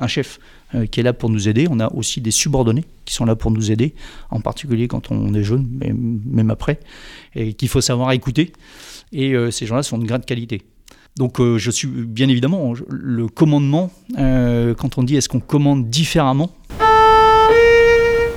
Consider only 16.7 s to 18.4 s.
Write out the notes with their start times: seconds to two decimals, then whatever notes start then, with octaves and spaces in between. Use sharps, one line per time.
16.81 A4
17.52 A#4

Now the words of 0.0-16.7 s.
un chef qui est là pour nous aider. On a aussi des subordonnés qui sont là pour nous aider, en particulier quand on est jeune, mais même après, et qu'il faut savoir écouter. Et ces gens-là sont de grande qualité. Donc euh, je suis bien évidemment le commandement. Euh, quand on dit est-ce qu'on commande différemment,